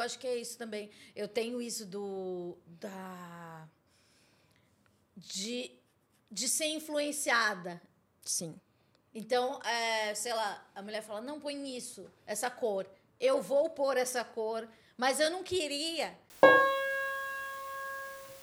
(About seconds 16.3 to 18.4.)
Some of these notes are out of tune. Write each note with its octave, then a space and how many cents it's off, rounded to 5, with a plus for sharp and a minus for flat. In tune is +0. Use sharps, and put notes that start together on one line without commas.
C#5 -35